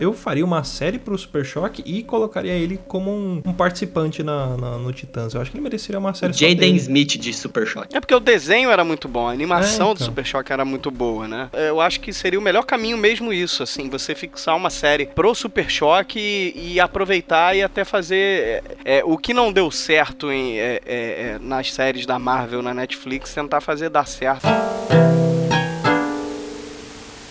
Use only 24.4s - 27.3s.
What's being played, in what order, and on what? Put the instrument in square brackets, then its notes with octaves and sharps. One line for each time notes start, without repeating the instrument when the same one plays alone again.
[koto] G3 A3 A#3
C3 E3 A#3
C#5 G5 G#5 A#5
A#3 B3 D4 G#4 A4